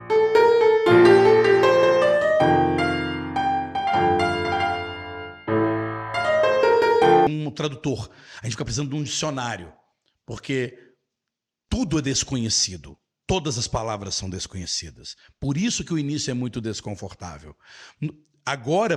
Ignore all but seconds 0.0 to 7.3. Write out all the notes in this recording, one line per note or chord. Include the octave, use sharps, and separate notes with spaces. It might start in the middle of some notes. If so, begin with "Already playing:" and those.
Already playing: A#1
A4
A#4
A4
A#1 A#2 F3 F4
G4
A4
G4
C5
C5
D5
D#5
F2 C3 D#3 G5
F5
G5
G5
F5
G1 F2 D3 G5
F5
F5
G5
F5
A1 A2 A3
F5
D#5
C5
A#4
A#4
D3 F3 A3 G5